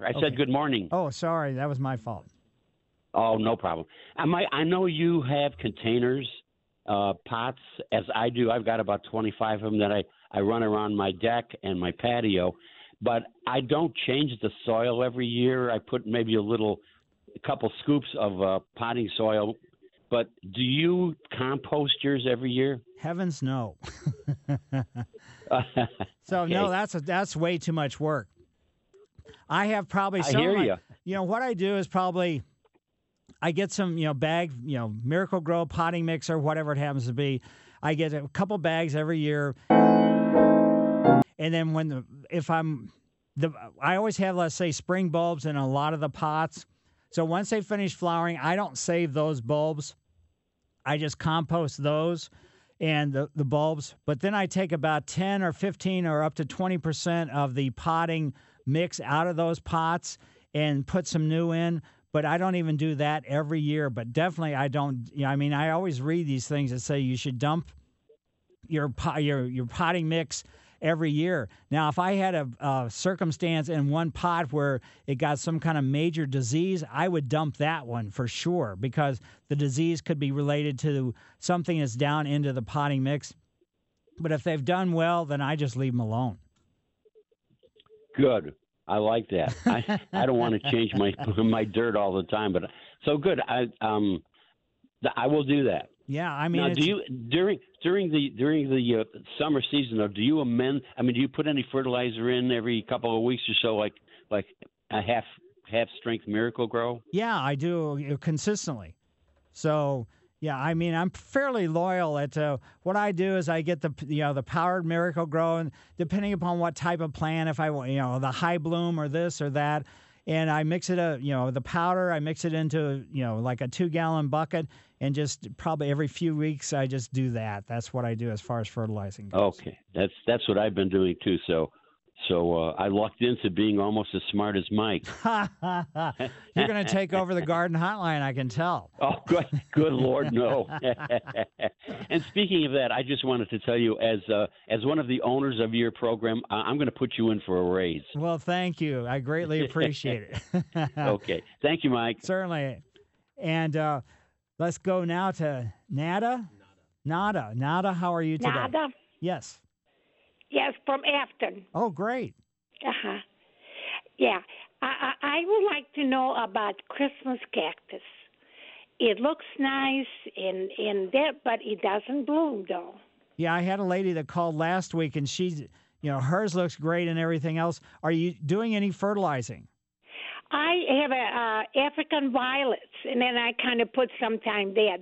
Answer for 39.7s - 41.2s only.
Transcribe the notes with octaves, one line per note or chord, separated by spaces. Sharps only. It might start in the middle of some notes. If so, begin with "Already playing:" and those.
Already playing: E3 A3 C4 D#4 F#5
E3 A3 C4 D#4
C3 D#3 F#3 A#3 C#4 F5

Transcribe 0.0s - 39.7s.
I Okay. said good morning. Oh, sorry, that was my fault. Oh, no problem. I might. I know you have containers, uh, pots, as I do. I've got about 25 of them that I I run around my deck and my patio, but I don't change the soil every year. I put maybe a little, a couple scoops of uh, potting soil. But do you compost yours every year? Heavens no. So no, that's a, that's way too much work. I have probably I some hear my- ya. You know what I do is probably I get some you know bag you know Miracle-Gro potting mix or whatever it happens to be. I get a couple bags every year,